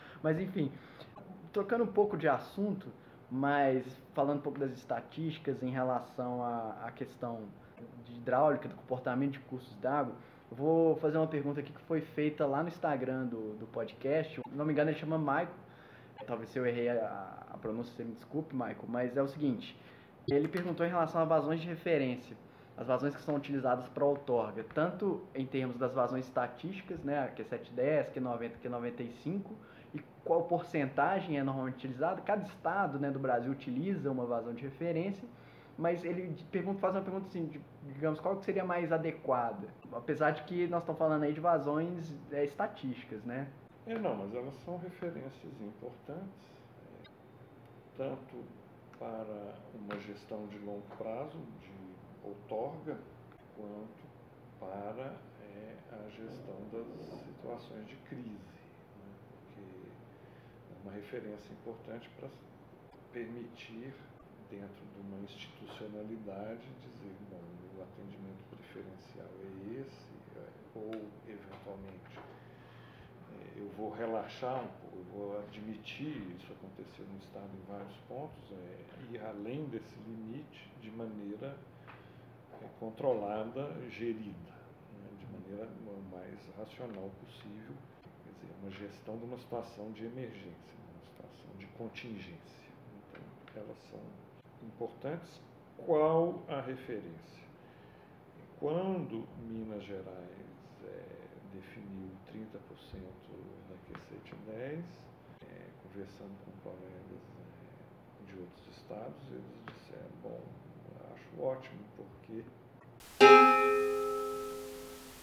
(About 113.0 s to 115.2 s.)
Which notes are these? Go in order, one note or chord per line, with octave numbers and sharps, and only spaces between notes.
C4 G#4